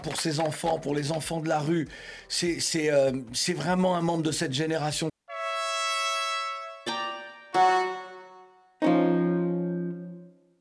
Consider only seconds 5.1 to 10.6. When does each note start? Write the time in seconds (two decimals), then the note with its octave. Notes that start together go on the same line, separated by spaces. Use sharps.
5.31 C#5 E5
6.86 D5 G5 A#5
7.54 F#3 G3 F#4
8.82 F3 C#4 D#4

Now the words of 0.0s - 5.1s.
pour ses enfants, pour les enfants de la rue. C'est euh, vraiment un membre de cette génération